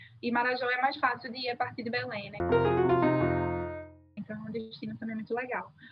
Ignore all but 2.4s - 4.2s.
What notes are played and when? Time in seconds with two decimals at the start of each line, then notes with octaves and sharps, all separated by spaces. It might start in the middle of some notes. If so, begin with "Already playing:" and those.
Already playing: F2
2.49 C3 A#4
2.65 F3 G#4
2.77 F#4
2.84 C3 F4
3.02 C3 D#4
3.20 F2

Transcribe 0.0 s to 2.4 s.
E Marajó é mais fácil de ir a partir de Belém, né?